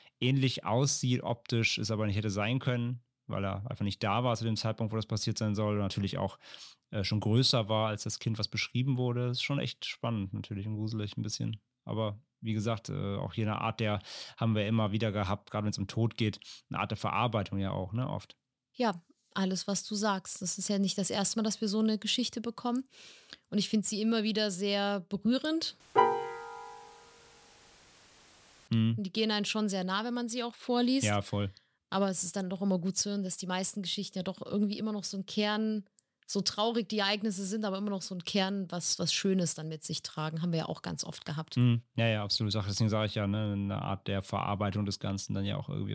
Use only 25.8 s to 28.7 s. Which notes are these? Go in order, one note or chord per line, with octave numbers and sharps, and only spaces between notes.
G#4 A#4 G5 B5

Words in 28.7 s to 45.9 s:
Mhm. Und die gehen einen schon sehr nah, wenn man sie auch vorliest. Ja, voll. Aber es ist dann doch immer gut zu hören, dass die meisten Geschichten ja doch irgendwie immer noch so ein Kern, so traurig die Ereignisse sind, aber immer noch so ein Kern, was, was Schönes dann mit sich tragen. Haben wir ja auch ganz oft gehabt. Mhm. Ja, ja, absolut. Deswegen sage ich ja, ne, eine Art der Verarbeitung des Ganzen dann ja auch irgendwie